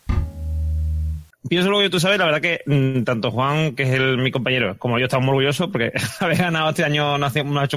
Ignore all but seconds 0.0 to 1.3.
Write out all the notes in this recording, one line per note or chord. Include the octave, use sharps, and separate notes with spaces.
D#2 C#4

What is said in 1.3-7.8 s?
Pienso lo que tú sabes, la verdad que mm, tanto Juan, que es el, mi compañero, como yo estamos muy orgullosos porque haber ganado este año nos, nos ha hecho